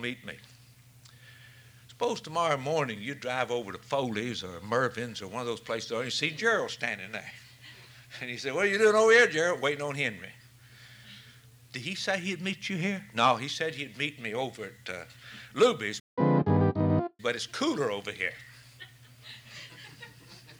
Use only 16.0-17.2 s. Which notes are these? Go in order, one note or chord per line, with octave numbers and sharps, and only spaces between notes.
D3 F3 G#3 C4 B4
G2 D#3 B3 G#4
G4
G2 D#3 B3 D#4
D#4
F4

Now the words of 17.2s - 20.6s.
but it's cooler over here.